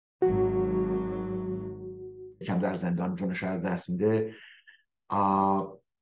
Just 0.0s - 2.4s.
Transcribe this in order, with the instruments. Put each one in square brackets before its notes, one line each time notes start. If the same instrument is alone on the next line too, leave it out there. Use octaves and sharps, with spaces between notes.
[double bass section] G#1 F#3 [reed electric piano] F#4